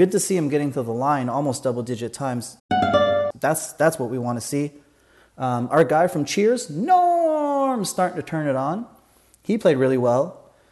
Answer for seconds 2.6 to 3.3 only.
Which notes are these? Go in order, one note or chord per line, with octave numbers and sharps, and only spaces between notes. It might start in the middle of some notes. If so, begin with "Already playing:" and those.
F#5
F5
D5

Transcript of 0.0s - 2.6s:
Good to see him getting to the line almost double digit times.